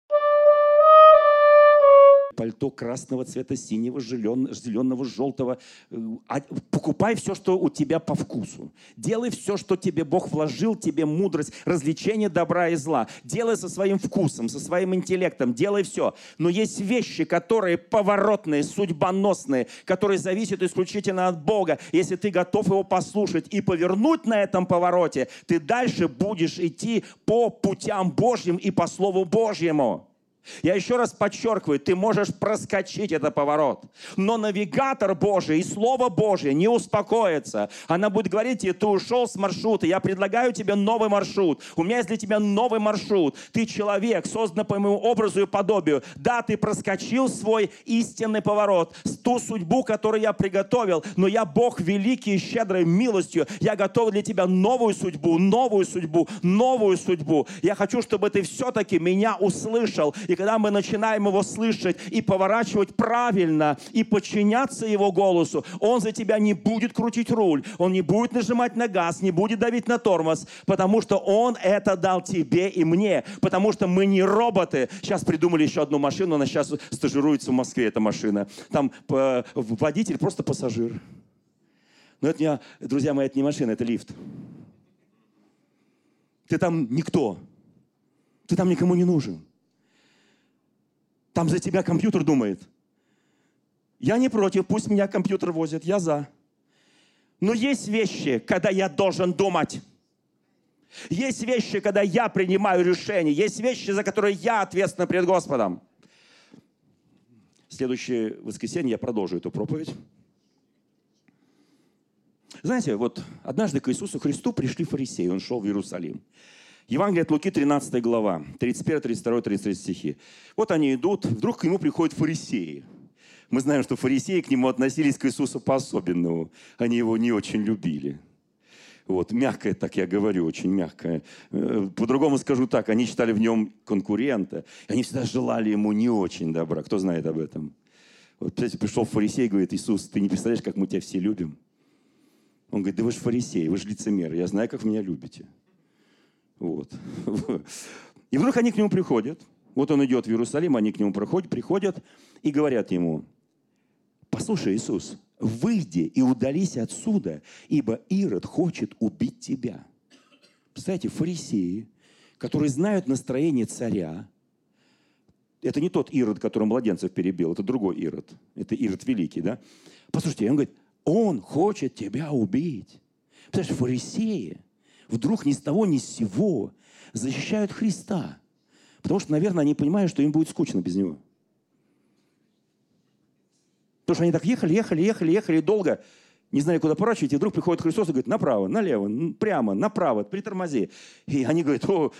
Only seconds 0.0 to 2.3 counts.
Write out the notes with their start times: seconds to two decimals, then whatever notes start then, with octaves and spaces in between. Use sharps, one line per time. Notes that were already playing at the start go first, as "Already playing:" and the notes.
0.12 D5
0.46 D5
0.79 D#5
1.13 D5
1.81 C#5